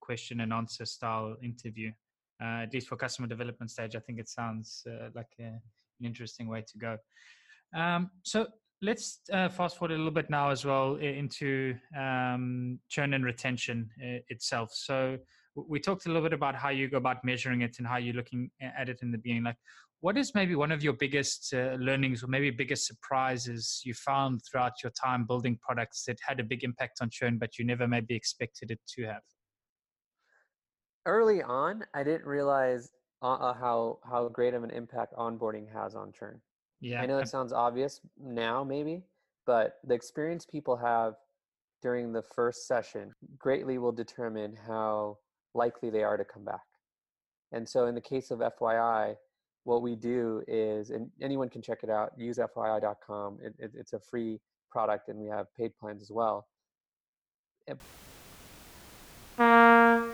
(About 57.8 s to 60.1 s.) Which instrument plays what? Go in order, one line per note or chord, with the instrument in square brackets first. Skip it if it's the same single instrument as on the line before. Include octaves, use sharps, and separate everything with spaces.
[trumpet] A#3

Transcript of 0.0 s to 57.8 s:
question and answer style interview. Uh, at least for customer development stage, I think it sounds uh, like a, an interesting way to go. Um, so let's uh, fast forward a little bit now as well into um, churn and retention itself. So we talked a little bit about how you go about measuring it and how you're looking at it in the beginning. Like, what is maybe one of your biggest uh, learnings or maybe biggest surprises you found throughout your time building products that had a big impact on churn, but you never maybe expected it to have? Early on, I didn't realize uh, uh how how great of an impact onboarding has on churn. Yeah, I know that sounds obvious now, maybe, but the experience people have during the first session greatly will determine how likely they are to come back. And so, in the case of FYI, what we do is, and anyone can check it out, use FYI.com. It, it, it's a free product, and we have paid plans as well. Eh,